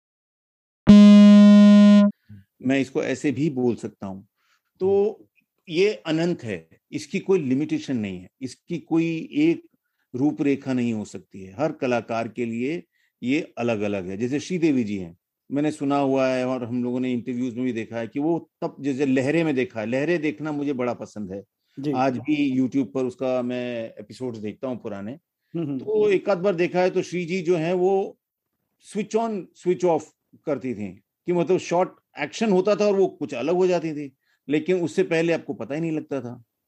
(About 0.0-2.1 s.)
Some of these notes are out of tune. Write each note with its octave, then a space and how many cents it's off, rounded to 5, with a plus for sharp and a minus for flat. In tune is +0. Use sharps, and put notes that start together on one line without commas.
G#3 -15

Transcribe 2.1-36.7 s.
हम्म। मैं इसको ऐसे भी बोल सकता हूँ। तो ये अनंत है इसकी कोई लिमिटेशन नहीं है इसकी कोई एक रूपरेखा नहीं हो सकती है। हर कलाकार के लिए ये अलग अलग है। जैसे श्रीदेवी जी हैं मैंने सुना हुआ है और हम लोगों ने इंटरव्यूज़ में भी देखा है कि वो तब जैसे लहरे में देखा है लहरे देखना मुझे बड़ा पसंद है। आज भी यूट्यूब पर उसका मैं एपिसोड देखता हूँ पुराने। हम्म, हम्म। तो एक आध बार देखा है तो श्री जी जो है वो स्विच ऑन स्विच ऑफ़ करती थी। कि मतलब शॉर्ट एक्शन होता था और वो कुछ अलग हो जाती थी। लेकिन उससे पहले आपको पता ही नहीं लगता था